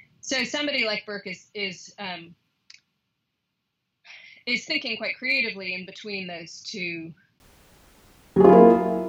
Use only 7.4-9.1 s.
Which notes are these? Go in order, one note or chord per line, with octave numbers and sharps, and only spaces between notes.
F#3 A#3 E4 F4 G#4